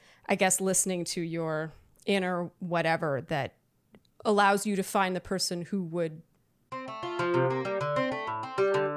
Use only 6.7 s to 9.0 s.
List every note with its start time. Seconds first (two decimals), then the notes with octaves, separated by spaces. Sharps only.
6.72 C4
6.88 A3
7.03 F4
7.19 F3
7.34 C3
7.50 A#3
7.65 G3
7.81 D3
7.96 C4
8.12 A3
8.27 A2
8.43 C4
8.58 G3
8.74 D3